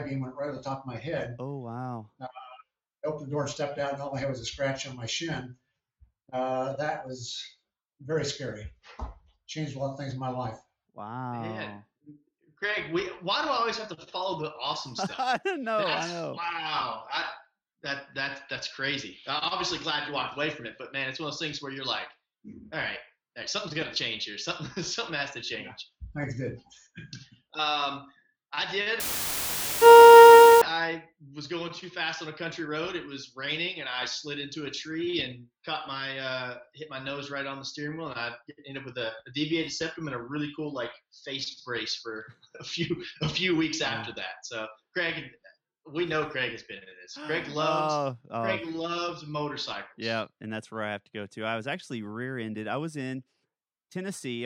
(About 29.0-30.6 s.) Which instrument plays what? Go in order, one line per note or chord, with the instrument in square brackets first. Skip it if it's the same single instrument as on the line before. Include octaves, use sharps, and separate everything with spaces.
[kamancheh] A#4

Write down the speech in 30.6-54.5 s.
I was going too fast on a country road. It was raining, and I slid into a tree and caught my uh, hit my nose right on the steering wheel, and I ended up with a, a deviated septum and a really cool like face brace for a few a few weeks after that. So, Craig, we know Craig has been in this. Craig loves Oh, oh, Craig loves motorcycles. Yeah, and that's where I have to go to. I was actually rear-ended. I was in Tennessee.